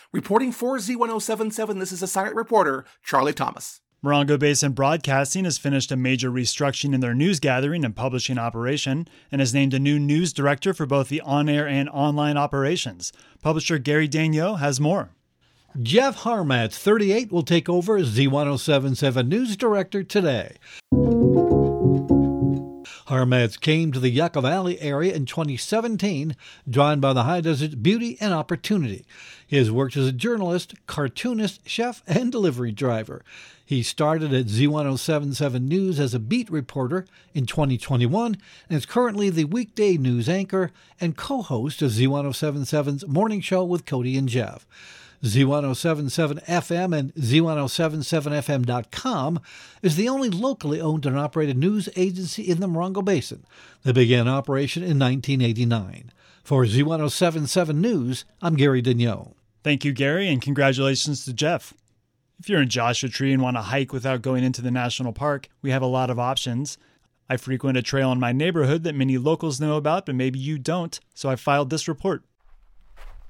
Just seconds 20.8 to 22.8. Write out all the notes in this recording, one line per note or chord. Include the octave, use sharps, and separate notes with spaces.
C#2 B3
A#3
C#3 F#3 B3
F4 G#4
C#2 F4 G#4
C#3 F#3
C#2 C#4 F4
C#3 F#3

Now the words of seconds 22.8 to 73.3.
Harmatz came to the Yucca Valley area in 2017, drawn by the high desert's beauty and opportunity. He has worked as a journalist, cartoonist, chef, and delivery driver. He started at Z1077 News as a beat reporter in 2021 and is currently the weekday news anchor and co host of Z1077's morning show with Cody and Jeff. Z1077 FM and Z1077FM.com is the only locally owned and operated news agency in the Morongo Basin. They began operation in 1989. For Z1077 News, I'm Gary Daigneault. Thank you, Gary, and congratulations to Jeff. If you're in Joshua Tree and want to hike without going into the national park, we have a lot of options. I frequent a trail in my neighborhood that many locals know about, but maybe you don't, so I filed this report.